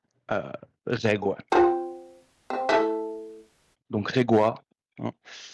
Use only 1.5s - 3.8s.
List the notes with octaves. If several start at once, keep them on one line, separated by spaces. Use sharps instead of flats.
C4 F4 F#4
C4
A3 E4 A4